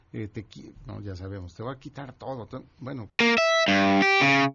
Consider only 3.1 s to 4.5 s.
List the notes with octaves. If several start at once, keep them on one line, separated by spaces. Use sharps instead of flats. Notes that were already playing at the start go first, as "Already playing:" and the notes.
A#3
E5
G2
G4
C#3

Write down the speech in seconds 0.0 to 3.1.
eh, te no, ya sabemos, te va a quitar todo. te- Bueno,